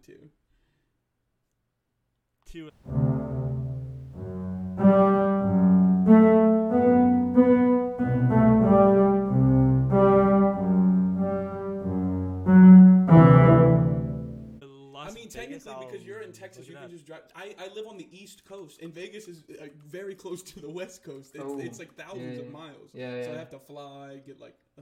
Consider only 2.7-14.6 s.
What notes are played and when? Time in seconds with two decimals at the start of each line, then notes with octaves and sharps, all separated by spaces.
2.88 D2 C3
4.15 F#2
4.79 G3
5.42 F#2
6.07 A3
6.71 F#2 B3
7.35 B3
7.99 C2 B2 B3
8.30 A3
8.62 G3
9.27 C2 C3
9.91 G3
10.54 F#2
11.18 G3
11.83 F#2
12.46 F#3
13.09 D2 C3 E3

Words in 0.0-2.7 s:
to. To